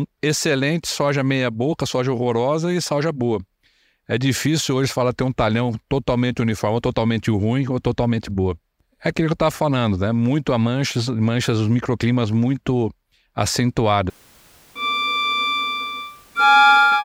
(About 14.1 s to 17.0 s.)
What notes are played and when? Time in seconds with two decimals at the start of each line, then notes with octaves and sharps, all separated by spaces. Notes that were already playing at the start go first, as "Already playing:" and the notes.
14.78 D6
16.37 G#5 D6 F6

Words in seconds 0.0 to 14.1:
excelente, soja meia boca, soja horrorosa e soja boa. É difícil hoje falar ter um talhão totalmente uniforme, ou totalmente ruim ou totalmente boa. É aquilo que eu estava falando, né? Muito a manchas, manchas, os microclimas muito acentuados.